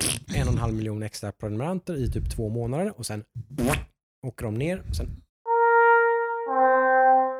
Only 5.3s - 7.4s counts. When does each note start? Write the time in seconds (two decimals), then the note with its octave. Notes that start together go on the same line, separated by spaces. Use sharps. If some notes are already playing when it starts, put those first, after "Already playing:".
5.47 A#4
6.48 C4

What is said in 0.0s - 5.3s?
en och en halv miljon extra prenumeranter i typ två månader och sen åker de ner och sen